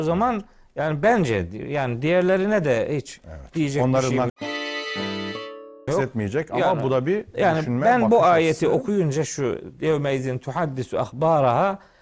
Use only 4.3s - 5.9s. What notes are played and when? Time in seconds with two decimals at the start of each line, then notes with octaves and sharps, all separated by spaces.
4.41 D4 F4 A4 D5 D#6 B6 C#7
4.96 G2 G3 E4
5.35 C#5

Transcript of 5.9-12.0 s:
naksetmeyecek ama bu da bir yani düşünme, ben bu ayeti açısı. okuyunca şu yevmeizin tuhaddisu ahbaraha